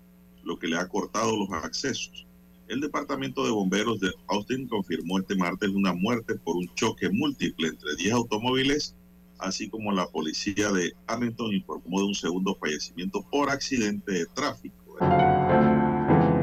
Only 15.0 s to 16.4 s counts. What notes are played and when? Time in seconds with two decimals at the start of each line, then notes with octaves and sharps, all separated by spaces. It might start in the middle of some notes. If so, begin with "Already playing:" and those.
Already playing: F#1 F2 D3 F#3
15.11 F5
15.19 F#5
15.49 D2 D3 F3 A3 C4
16.08 F2 C#3 E3 G#3 B3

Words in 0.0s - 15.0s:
lo que le ha cortado los accesos. El Departamento de Bomberos de Austin confirmó este martes una muerte por un choque múltiple entre 10 automóviles, así como la policía de Arlington informó de un segundo fallecimiento por accidente de tráfico,